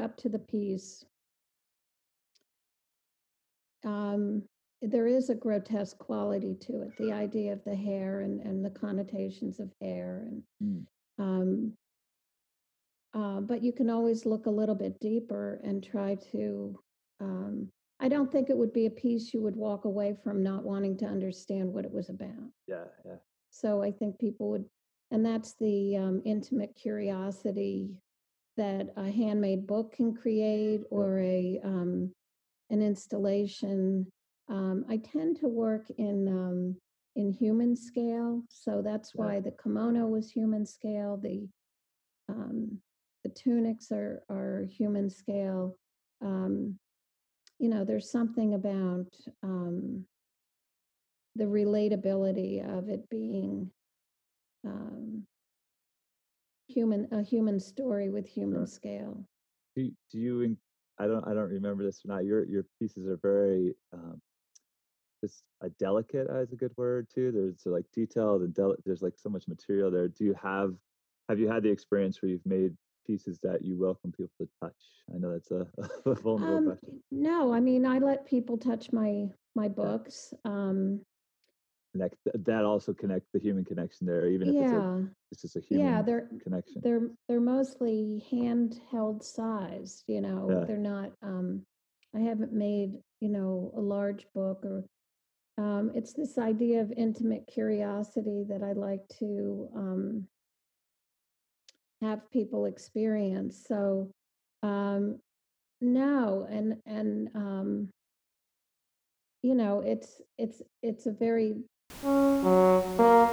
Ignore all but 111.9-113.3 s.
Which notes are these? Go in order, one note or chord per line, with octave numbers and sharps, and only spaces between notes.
C#4
F#3
A#3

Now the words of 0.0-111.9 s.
up to the piece, um, there is a grotesque quality to it. The idea of the hair and and the connotations of hair, and Mm. um, uh, but you can always look a little bit deeper and try to. Um, I don't think it would be a piece you would walk away from not wanting to understand what it was about. yeah, yeah, So I think people would, and that's the um, intimate curiosity that a handmade book can create or a um, an installation. Um, I tend to work in um, in human scale, so that's why the kimono was human scale. The um, the tunics are are human scale. Um, you know, there's something about um, the relatability of it being um, human a human story with human Sure. scale. do, do you i don't i don't remember this or not your your pieces are very um just a delicate is a good word too there's like detailed and del- there's like so much material there. Do you have have you had the experience where you've made pieces that you welcome people to touch? I know that's a, a vulnerable Um, question. no, I mean I let people touch my my books. Um, and that, also connect the human connection there even if it's, a, yeah, it's just a human yeah, they're connection they're they're mostly handheld sized. You know, Yeah. they're not. Um, I haven't made you know a large book or. Um, it's this idea of intimate curiosity that I like to um, have people experience. So, um, no, and and um, you know, it's it's it's a very